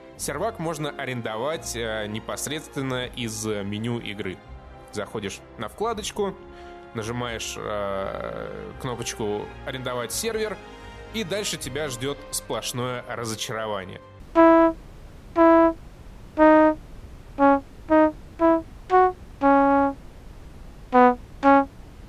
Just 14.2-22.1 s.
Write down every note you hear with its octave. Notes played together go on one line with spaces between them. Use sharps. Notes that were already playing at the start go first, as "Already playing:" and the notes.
E4
E4
D#4
C#4
D#4
E4
F#4
C#4
B3
C#4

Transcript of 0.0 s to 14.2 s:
сервак можно арендовать э, непосредственно из меню игры. Заходишь на вкладочку, нажимаешь э, кнопочку «Арендовать сервер», и дальше тебя ждет сплошное разочарование.